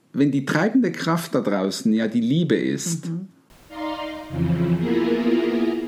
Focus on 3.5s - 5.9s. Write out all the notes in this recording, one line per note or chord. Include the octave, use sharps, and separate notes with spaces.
D#4 D5 F5 A#5 C6
F2 C#3 E3 F3
A#3 B3 E4 F4 G#4 A#4